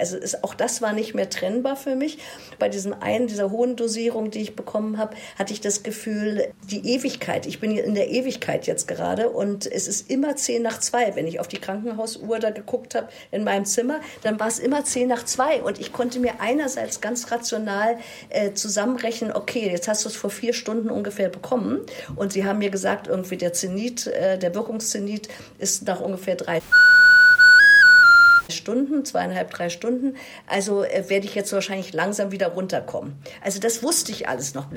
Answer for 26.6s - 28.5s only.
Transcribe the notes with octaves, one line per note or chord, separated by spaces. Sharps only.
F#6
F#6
G#6
F#6
F6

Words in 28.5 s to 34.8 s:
Stunden, zweieinhalb, drei Stunden. Also äh, werde ich jetzt wahrscheinlich langsam wieder runterkommen. Also das wusste ich alles noch.